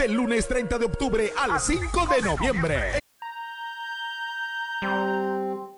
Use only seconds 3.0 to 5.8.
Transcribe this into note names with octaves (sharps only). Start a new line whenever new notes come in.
A#5 G6
G3 C4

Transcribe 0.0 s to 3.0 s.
Del lunes 30 de octubre al 5 de noviembre.